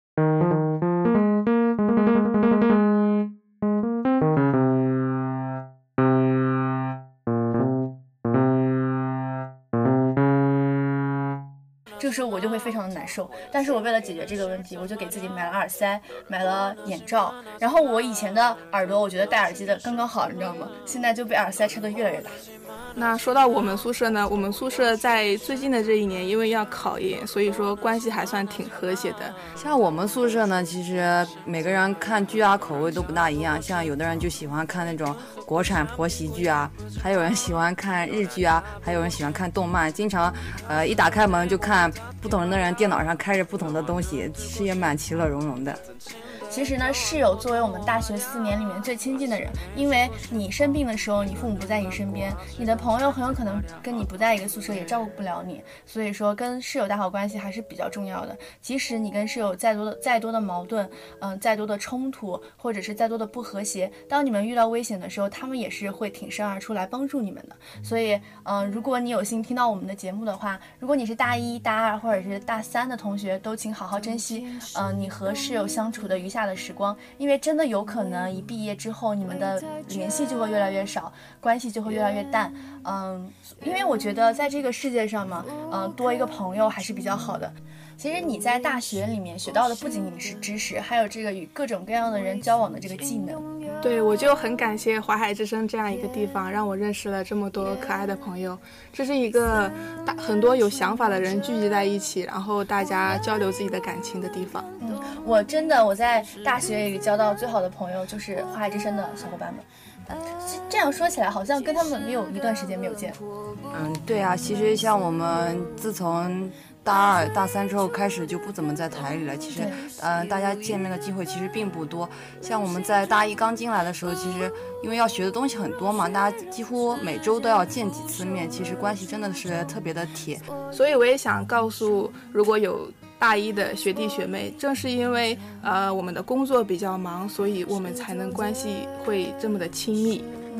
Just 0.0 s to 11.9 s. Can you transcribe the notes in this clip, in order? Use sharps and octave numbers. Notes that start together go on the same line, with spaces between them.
D#3
F3
D#3
F3
A#3
G#3
A#3
G#3
A#3
G#3
A#3
G#3
A#3
G#3
A#3
G#3
A#3
G#3
G#3
A#3
C4
D#3
C#3
C3
C3
A#2
A#2
C3
A#2
C3
A#2
C3
C#3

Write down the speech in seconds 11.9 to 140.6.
这个时候我就会非常的难受。但是我为了解决这个问题，我就给自己买了耳塞，买了眼罩。然后我以前的耳朵我觉得戴耳机的刚刚好，你知道吗？现在就被耳塞撑得越来越大。那说到我们宿舍呢，我们宿舍在最近的这一年，因为要考研，所以说关系还算挺和谐的。像我们宿舍呢，其实每个人看剧啊口味都不大一样。像有的人就喜欢看那种国产婆媳剧啊，还有人喜欢看日剧啊，还有人喜欢看动漫。经常，呃，一打开门就看不同的人电脑上开着不同的东西，其实也蛮其乐融融的。其实呢，室友作为我们大学四年里面最亲近的人，因为你生病的时候，你父母不在你身边，你的朋友很有可能跟你不在一个宿舍，也照顾不了你。所以说，跟室友打好关系还是比较重要的。即使你跟室友再多的再多的矛盾，嗯，再多的冲突，或者是再多的不和谐，当你们遇到危险的时候，他们也是会挺身而出来帮助你们的。所以，嗯，如果你有幸听到我们的节目的话，如果你是大一、大二或者是大三的同学，都请好好珍惜，嗯，你和室友相处的余下。大的时光，因为真的有可能一毕业之后，你们的联系就会越来越少，关系就会越来越淡。嗯，因为我觉得在这个世界上嘛，嗯，多一个朋友还是比较好的。其实你在大学里面学到的不仅仅是知识，还有这个与各种各样的人交往的这个技能。对，我就很感谢华海之声这样一个地方，让我认识了这么多可爱的朋友。这是一个大很多有想法的人聚集在一起，然后大家交流自己的感情的地方。嗯，我真的我在大学里交到最好的朋友就是华海之声的小伙伴们。这样说起来，好像跟他们没有一段时间没有见。嗯，对啊，其实像我们自从。大二、大三之后开始就不怎么在台里了。其实，嗯，大家见面的机会其实并不多。像我们在大一刚进来的时候，其实因为要学的东西很多嘛，大家几乎每周都要见几次面，其实关系真的是特别的铁。所以我也想告诉，如果有大一的学弟学妹，正是因为呃我们的工作比较忙，所以我们才能关系会这么的亲密。